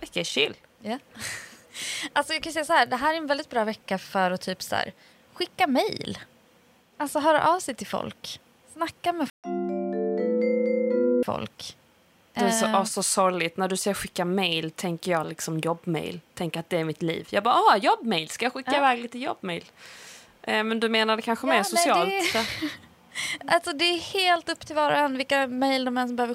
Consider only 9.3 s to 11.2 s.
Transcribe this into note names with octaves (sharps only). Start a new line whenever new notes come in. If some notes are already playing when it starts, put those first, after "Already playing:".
G3 C4 F4 F5
D5
A4
A3 E4 B4
C5
C5
B3 F4 B4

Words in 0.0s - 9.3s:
vecka är chill. Ja. alltså jag kan säga så här, det här är en väldigt bra vecka för att typ så här, skicka mail. Alltså höra av sig till folk. Snacka med